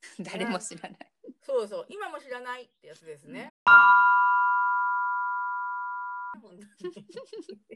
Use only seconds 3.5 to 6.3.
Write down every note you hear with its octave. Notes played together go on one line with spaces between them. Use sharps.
B5 D6 F6